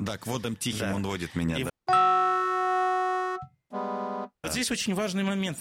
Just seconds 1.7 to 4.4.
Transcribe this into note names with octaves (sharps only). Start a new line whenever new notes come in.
F#4 F#5 E6
G3 G#3 B3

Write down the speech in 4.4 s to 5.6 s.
вот здесь очень важный момент.